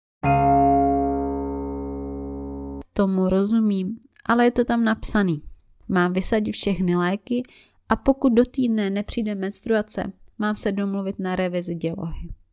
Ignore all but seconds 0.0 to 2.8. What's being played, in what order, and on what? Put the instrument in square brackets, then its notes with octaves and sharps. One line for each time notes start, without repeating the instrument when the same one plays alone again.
[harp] C#2 F5 D#7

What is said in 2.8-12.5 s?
tomu rozumím, ale je to tam napsaný. Mám vysadit všechny léky a pokud do týdne nepřijde menstruace, mám se domluvit na revizi dělohy.